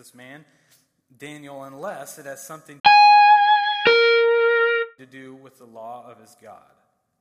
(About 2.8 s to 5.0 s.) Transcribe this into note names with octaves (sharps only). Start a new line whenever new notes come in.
G#5
A#4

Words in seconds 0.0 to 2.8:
this man, Daniel, unless it has something